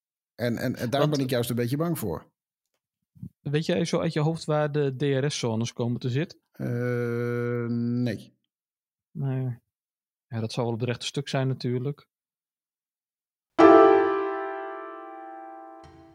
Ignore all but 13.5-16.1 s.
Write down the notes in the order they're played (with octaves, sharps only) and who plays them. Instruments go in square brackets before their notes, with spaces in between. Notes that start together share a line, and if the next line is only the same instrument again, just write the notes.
[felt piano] E4 F4 G4 A4